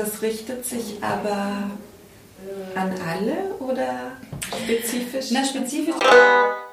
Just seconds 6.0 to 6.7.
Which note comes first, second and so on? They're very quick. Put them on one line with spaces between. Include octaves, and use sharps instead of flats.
G3 C4 G#3 B3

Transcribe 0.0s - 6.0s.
das richtet sich aber an alle oder spezifisch? Na, spezifisch,